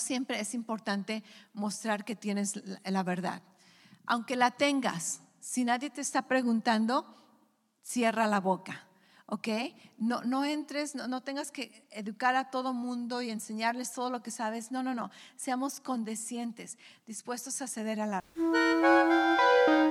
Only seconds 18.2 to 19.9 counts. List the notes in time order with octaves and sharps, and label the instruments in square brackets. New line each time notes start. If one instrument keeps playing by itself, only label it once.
[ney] E4
[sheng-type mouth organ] A#4 F#6
C#5 F#5 G#5
F5 G5
[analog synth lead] B4 [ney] C#5
[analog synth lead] D#4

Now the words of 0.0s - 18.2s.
siempre es importante mostrar que tienes la verdad. Aunque la tengas, si nadie te está preguntando, cierra la boca. ¿ok? No, no entres, no, tengas que educar a todo mundo y enseñarles todo lo que sabes. No, no, no. Seamos condescientes, dispuestos a ceder a la